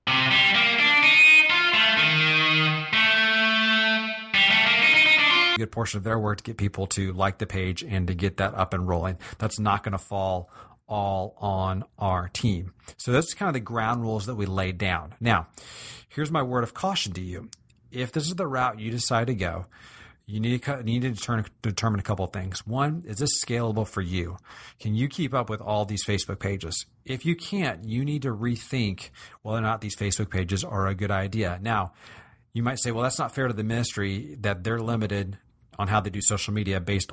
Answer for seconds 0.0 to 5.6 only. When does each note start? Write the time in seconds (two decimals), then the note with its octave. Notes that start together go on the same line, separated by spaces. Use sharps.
0.08 C3
0.31 G3
0.55 A#3
0.79 D4
1.03 D#4
1.50 F4
1.74 A3
1.98 D#3
2.93 A3
4.35 G3
4.51 A3
4.67 A#3
4.83 D#4
4.95 D#4
5.06 D#4
5.19 D4
5.31 F4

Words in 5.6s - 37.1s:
good portion of their work to get people to like the page and to get that up and rolling. That's not going to fall all on our team. So that's kind of the ground rules that we laid down. Now, here's my word of caution to you. If this is the route you decide to go, you need to, need to determine, determine a couple of things. One, is this scalable for you? Can you keep up with all these Facebook pages? If you can't, you need to rethink whether or not these Facebook pages are a good idea. Now, you might say, well, that's not fair to the ministry that they're limited on how they do social media based